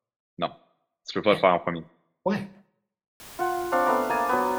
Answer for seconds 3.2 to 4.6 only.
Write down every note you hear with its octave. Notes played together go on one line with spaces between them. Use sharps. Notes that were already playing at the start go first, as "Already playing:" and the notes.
F4 F#5
C4 D4 C#5 F5
A3 B3 A#5 D6
A#3 G#5 A5
F#3 B3